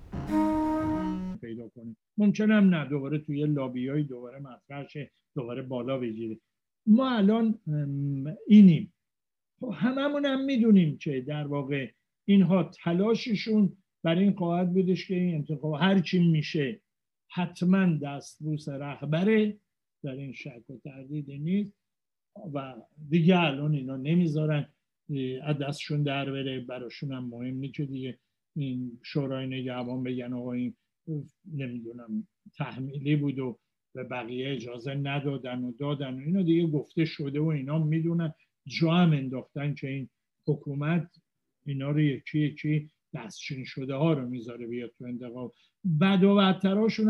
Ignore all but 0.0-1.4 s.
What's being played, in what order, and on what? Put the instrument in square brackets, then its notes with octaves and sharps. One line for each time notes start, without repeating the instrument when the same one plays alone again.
[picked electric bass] D#2 C#3 G3
[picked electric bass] G#3 [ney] D#4
[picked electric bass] D#1
D1 D#2
F#3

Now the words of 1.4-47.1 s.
پیدا کنیم ممکنه هم نه دوباره توی لابی دوباره مطرح دوباره بالا بگیره. ما الان اینیم. خب هممون هم می‌دونیم که در واقع اینها تلاششون برای این خواهد بودش که این انتخاب هر چی میشه حتما دستبوس رهبره در این شک و تردید نیست و دیگه الان اینا نمی‌ذارن. از دستشون در بره براشون هم مهم نیست که دیگه این شورای نگهبان بگن آقا این نمی‌دونم تحمیلی بود و به بقیه اجازه ندادن و دادن و اینا دیگه گفته شده و اینا می‌دونن. جا هم انداختن که این حکومت اینا رو یکی یکی دستچین شده ها رو می‌ذاره بیاد تو انتقاب بد و بدتراشون